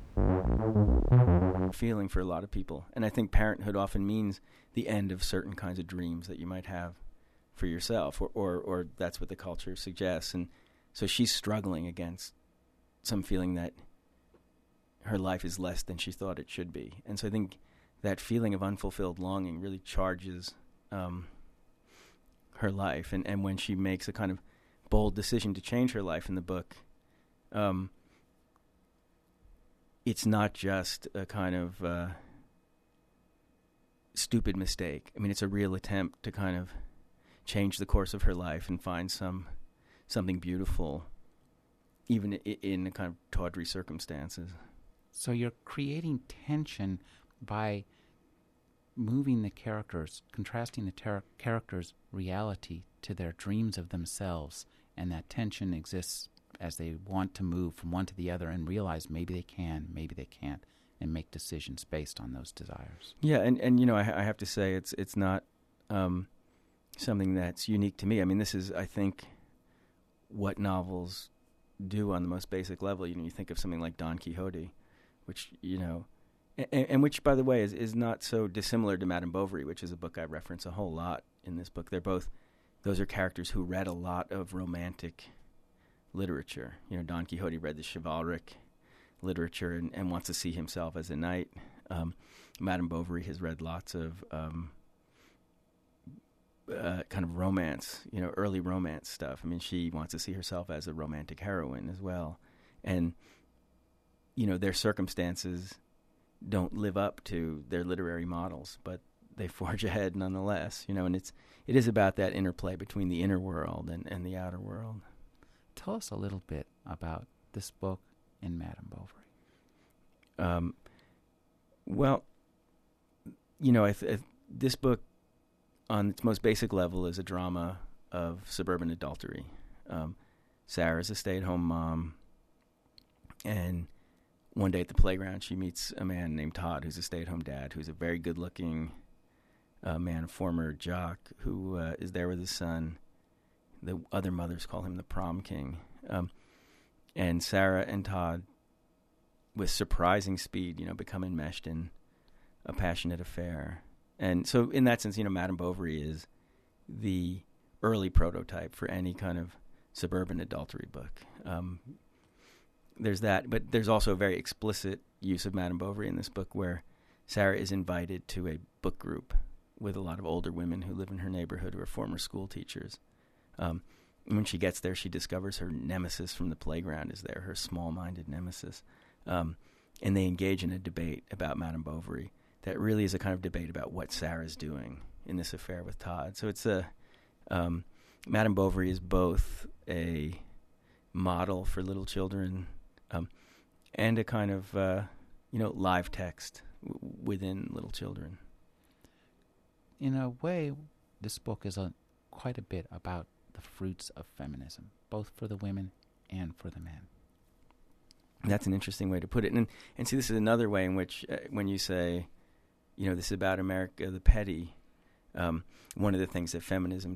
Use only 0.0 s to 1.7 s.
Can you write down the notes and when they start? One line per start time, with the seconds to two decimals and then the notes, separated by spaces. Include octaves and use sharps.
0.17 G1
0.29 F#2
0.44 A#1
0.59 A2
0.75 G#2
0.87 B1
1.00 D1
1.12 B2
1.27 F2
1.41 F#2
1.54 F#2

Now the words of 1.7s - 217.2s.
feeling for a lot of people. And I think parenthood often means the end of certain kinds of dreams that you might have for yourself, or, or, or that's what the culture suggests. And so she's struggling against some feeling that her life is less than she thought it should be. And so I think that feeling of unfulfilled longing really charges um, her life. And, and when she makes a kind of bold decision to change her life in the book, um, it's not just a kind of uh, stupid mistake. I mean, it's a real attempt to kind of change the course of her life and find some something beautiful, even in, in kind of tawdry circumstances. So you're creating tension by moving the characters, contrasting the ter- characters' reality to their dreams of themselves, and that tension exists as they want to move from one to the other and realize maybe they can, maybe they can't, and make decisions based on those desires. Yeah, and and you know, I, I have to say it's it's not um, something that's unique to me. I mean, this is I think what novels do on the most basic level. You know, you think of something like Don Quixote, which you know and, and, which, by the way, is, is not so dissimilar to Madame Bovary, which is a book I reference a whole lot in this book. They're both those are characters who read a lot of romantic literature. You know, Don Quixote read the chivalric literature and, and wants to see himself as a knight. Um, Madame Bovary has read lots of um, uh, kind of romance, you know, early romance stuff. I mean, she wants to see herself as a romantic heroine as well, and you know, their circumstances don't live up to their literary models, but they forge ahead nonetheless. You know, and it's it is about that interplay between the inner world and, and the outer world. Tell us a little bit about this book in Madame Bovary. Um, well, you know, I th- this book on its most basic level, is a drama of suburban adultery. Um, Sarah's a stay-at-home mom, and one day at the playground, she meets a man named Todd, who's a stay-at-home dad, who's a very good-looking uh, man, a former jock, who uh, is there with his son. The other mothers call him the prom king. Um, and Sarah and Todd, with surprising speed, you know, become enmeshed in a passionate affair. And so, in that sense, you know, Madame Bovary is the early prototype for any kind of suburban adultery book. Um, there's that, but there's also a very explicit use of Madame Bovary in this book where Sarah is invited to a book group with a lot of older women who live in her neighborhood who are former school teachers. Um, when she gets there, she discovers her nemesis from the playground is there, her small minded nemesis. Um, and they engage in a debate about Madame Bovary that really is a kind of debate about what Sarah's doing in this affair with Todd. So it's a. Um, Madame Bovary is both a model for little children um, and a kind of uh, you know live text w- within little children. In a way, this book is a, quite a bit about the fruits of feminism, both for the women and for the men. That's an interesting way to put it, and and see, this is another way in which uh, when you say, you know, this is about America the petty. Um, one of the things that feminism